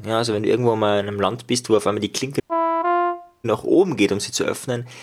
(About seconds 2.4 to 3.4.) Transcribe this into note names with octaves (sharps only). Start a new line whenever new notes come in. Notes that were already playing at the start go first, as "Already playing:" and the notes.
E4
F4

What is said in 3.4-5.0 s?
nach oben geht, um sie zu öffnen,